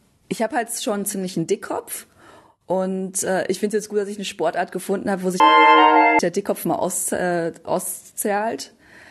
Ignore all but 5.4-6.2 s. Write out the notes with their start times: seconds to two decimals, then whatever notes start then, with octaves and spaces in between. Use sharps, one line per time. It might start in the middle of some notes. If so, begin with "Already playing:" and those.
Already playing: D#4 A#4 C#5 A5 C6
5.76 F#5 A#5
5.93 F5 A5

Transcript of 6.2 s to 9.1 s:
der Dickkopf mal aus, äh, auszahlt.